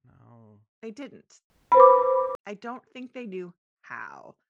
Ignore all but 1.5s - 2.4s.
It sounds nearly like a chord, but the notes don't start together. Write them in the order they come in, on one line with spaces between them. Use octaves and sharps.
B5 C5 B4 D6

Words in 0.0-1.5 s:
No. They didn't.